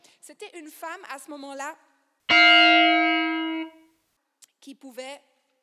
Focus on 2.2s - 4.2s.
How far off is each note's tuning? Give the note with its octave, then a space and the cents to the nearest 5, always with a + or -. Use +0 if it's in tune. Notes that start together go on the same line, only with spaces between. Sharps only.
E4 -40 F5 +0